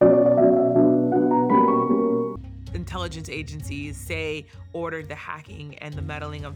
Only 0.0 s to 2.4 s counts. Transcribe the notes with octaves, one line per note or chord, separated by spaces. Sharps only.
B2 F#3 C#4 D5
D5
D5
B2 F#3 C#4 E5
E5
B2 F#3 B3 D4
B2 F#3 B3 D4 F#5
A#5
B2 G3 A#3 C#4 B5
C#6
B2 G3 A#3 C#4